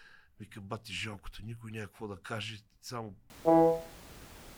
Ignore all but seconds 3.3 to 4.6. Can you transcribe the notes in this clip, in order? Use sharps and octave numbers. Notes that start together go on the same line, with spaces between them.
E3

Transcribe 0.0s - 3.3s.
вика бати жалкото, никой няма какво да каже, само